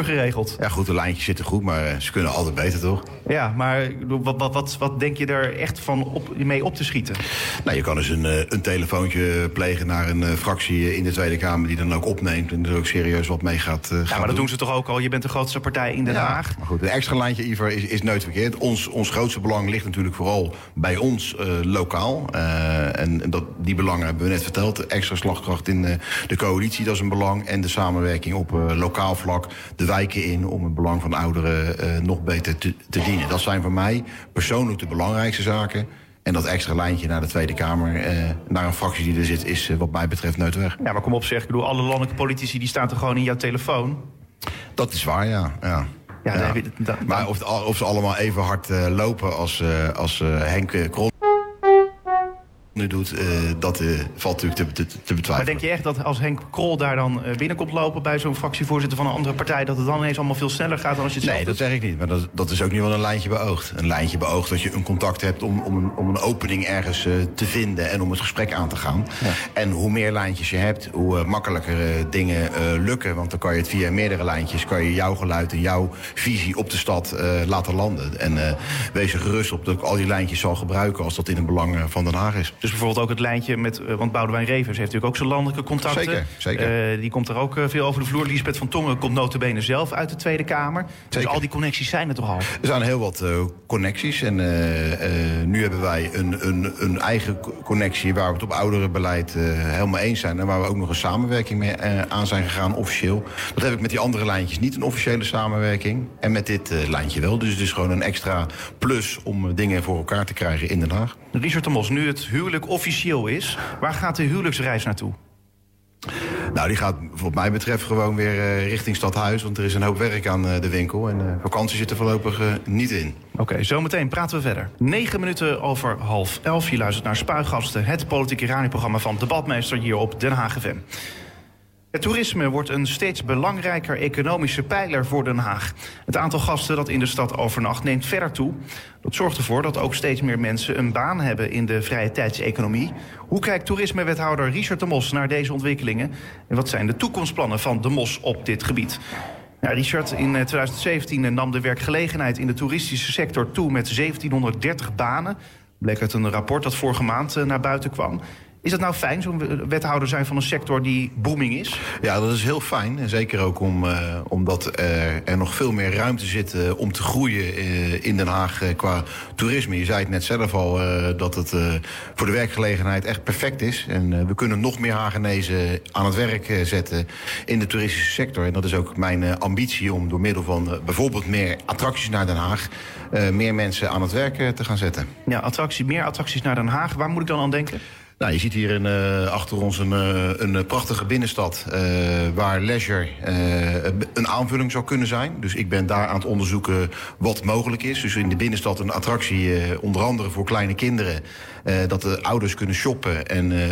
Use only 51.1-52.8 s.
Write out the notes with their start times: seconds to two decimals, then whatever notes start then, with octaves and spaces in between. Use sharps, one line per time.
51.23 G#4
51.64 G4
52.06 F#4